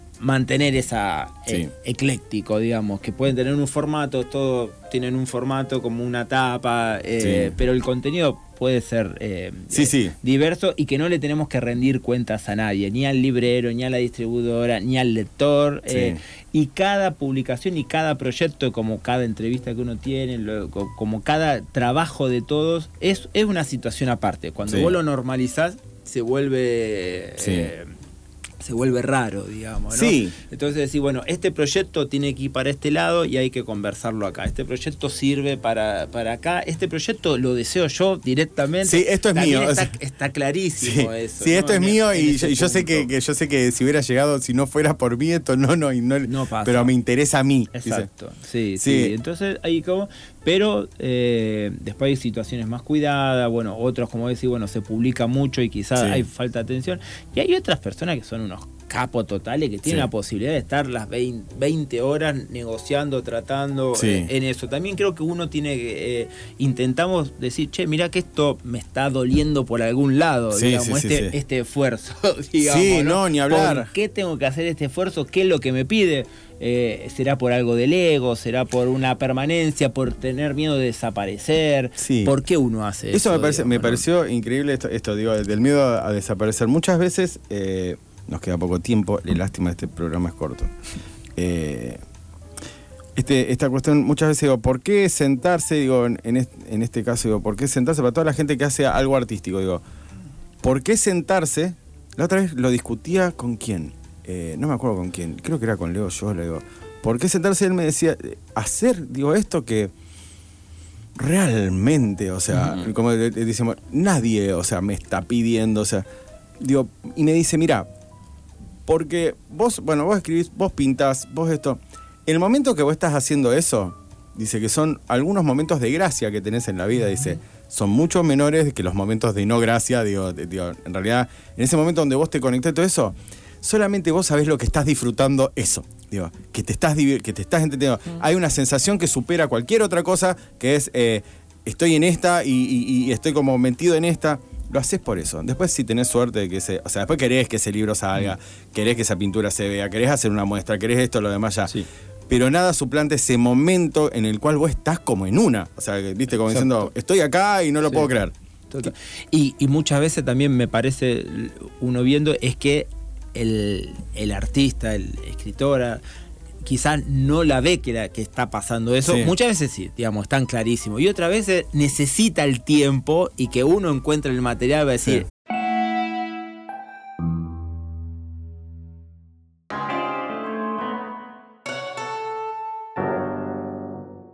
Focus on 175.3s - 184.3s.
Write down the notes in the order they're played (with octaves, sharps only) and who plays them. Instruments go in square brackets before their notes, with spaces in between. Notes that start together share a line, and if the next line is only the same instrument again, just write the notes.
[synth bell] A3 E7 [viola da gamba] E4 [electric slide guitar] F#5
[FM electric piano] G5
E2
[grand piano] C#2 C6 G#6 [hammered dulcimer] D4 G#4
[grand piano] C#4 D#4 F4 [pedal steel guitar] G4 C5 D5
[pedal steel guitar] A3
[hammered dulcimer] C5 C#5
[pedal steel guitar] A3 B3 [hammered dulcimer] B4 D#5 A#5
[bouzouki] C#5 F#5
A4
[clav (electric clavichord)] G1 F#3 A#4 A5